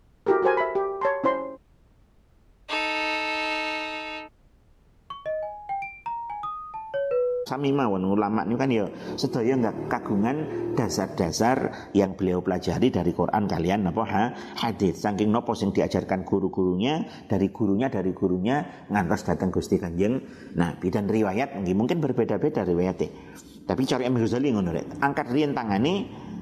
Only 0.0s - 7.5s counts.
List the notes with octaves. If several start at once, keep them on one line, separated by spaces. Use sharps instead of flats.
E4 F#4 G4 A4 A#4
F#4 A4 A#4 C5 G#5
E5 B5
G4
C#5 A5 C6
C#4 E4 C5 C6
D#4 A4
C#6
D#5
G#5
G5
D7
A#5
G#5
D#6
A5
C#5
B4